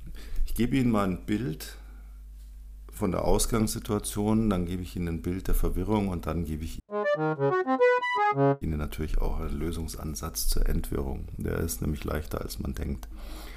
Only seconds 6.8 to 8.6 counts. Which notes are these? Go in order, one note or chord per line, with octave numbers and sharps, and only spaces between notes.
G#3
D5
D#3
C#3
F#4
C4
B4
B5
G#4
C#3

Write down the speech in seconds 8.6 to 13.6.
Ihnen natürlich auch einen Lösungsansatz zur Entwirrung. Der ist nämlich leichter, als man denkt.